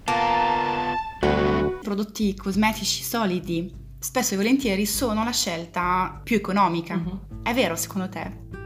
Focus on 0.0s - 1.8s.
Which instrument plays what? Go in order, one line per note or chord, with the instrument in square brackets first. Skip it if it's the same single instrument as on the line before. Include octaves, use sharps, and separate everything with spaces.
[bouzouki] A#3 [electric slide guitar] B3 F4 [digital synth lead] A5
[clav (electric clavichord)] D2 [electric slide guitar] F#3 G3 C4 [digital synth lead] F#4 [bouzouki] B4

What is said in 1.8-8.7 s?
prodotti cosmetici solidi, spesso e volentieri sono la scelta più economica. Uh-huh. È vero secondo te?